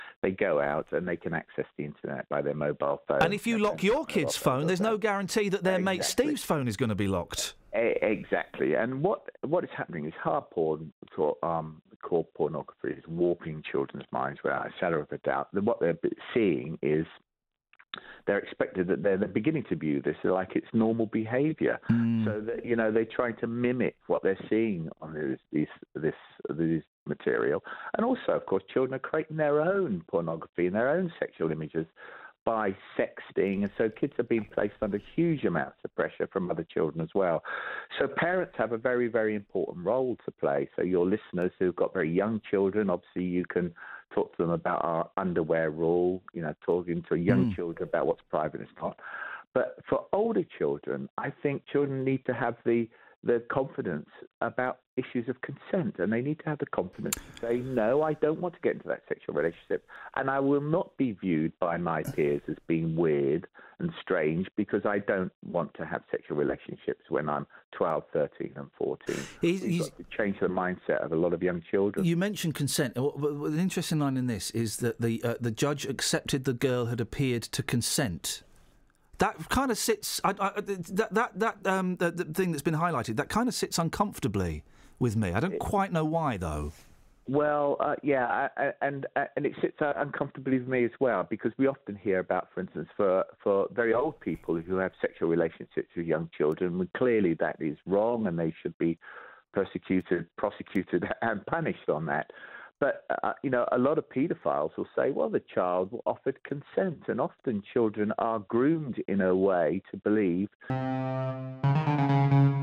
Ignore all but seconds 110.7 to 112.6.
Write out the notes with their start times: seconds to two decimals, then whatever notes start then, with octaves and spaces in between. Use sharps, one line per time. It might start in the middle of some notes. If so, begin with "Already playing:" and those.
Already playing: C3
111.63 C#3
111.75 D#3
111.86 D3
111.98 C#3
112.09 C#3
112.31 C#3